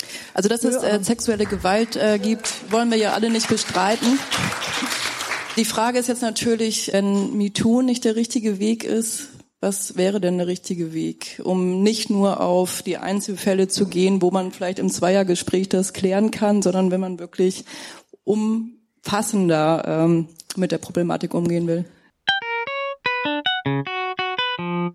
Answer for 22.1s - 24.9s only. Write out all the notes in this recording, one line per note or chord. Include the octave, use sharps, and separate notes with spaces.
G5
A#4
C#5
B4
D4
F#5
C#3
F#4
F#4
B4
F3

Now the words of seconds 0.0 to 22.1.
Also dass es äh, sexuelle Gewalt äh, gibt, wollen wir ja alle nicht bestreiten. Die Frage ist jetzt natürlich, wenn MeToo nicht der richtige Weg ist, was wäre denn der richtige Weg, um nicht nur auf die Einzelfälle zu gehen, wo man vielleicht im Zweiergespräch das klären kann, sondern wenn man wirklich umfassender ähm, mit der Problematik umgehen will?